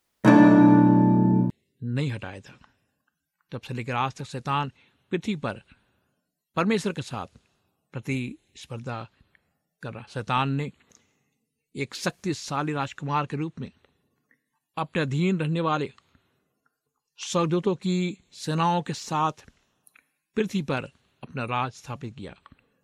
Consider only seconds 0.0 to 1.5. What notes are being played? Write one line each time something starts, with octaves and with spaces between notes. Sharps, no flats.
B1 A2 D4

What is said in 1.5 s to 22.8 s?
नहीं हटाया था। तब से लेकर आज तक शैतान पृथ्वी पर परमेश्वर के साथ प्रतिस्पर्धा कर रहा। शैतान ने एक शक्तिशाली राजकुमार के रूप में अपने अधीन रहने वाले स्वर्गदूतों की सेनाओं के साथ पृथ्वी पर अपना राज स्थापित किया।